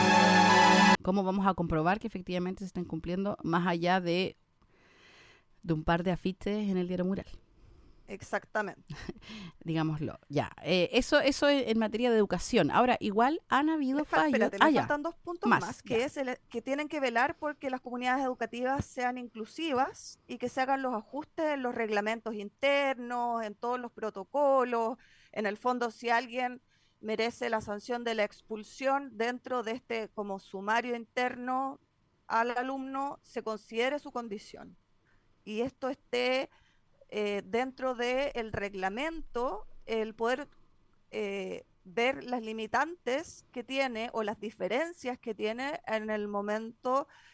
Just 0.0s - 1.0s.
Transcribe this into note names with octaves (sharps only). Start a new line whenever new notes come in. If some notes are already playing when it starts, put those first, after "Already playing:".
Already playing: G#2 F#3 G#5 A5
A5
B5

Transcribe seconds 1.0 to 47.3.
¿Cómo vamos a comprobar que efectivamente se estén cumpliendo más allá de, de un par de afiches en el diario mural? Exactamente. Digámoslo. Ya. Eh, eso, eso en, materia de educación. Ahora, igual han habido fallos. espérate, ah, faltan dos puntos Más, más, que ya. es el- que tienen que velar porque las comunidades educativas sean inclusivas y que se hagan los ajustes en los reglamentos internos, en todos los protocolos. En el fondo, si alguien merece la sanción de la expulsión dentro de este como sumario interno al alumno, se considere su condición. Y esto esté eh, dentro del reglamento, el poder eh, ver las limitantes que tiene o las diferencias que tiene en el momento